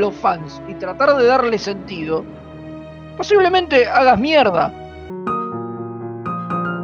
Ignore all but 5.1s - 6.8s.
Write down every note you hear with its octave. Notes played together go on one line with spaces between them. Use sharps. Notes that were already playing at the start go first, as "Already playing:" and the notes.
Already playing: F#3
A#3 D#6
A#2
A#2
A#2
F3 D#6
F3 D#6
F6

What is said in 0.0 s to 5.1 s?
los fans y tratar de darle sentido, posiblemente hagas mierda.